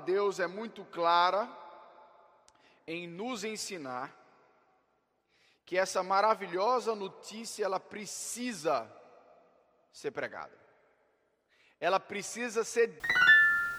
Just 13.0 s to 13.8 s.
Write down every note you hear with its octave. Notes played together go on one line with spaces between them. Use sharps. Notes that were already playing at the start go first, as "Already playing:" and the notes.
A#6
B6
F#6
F6
A6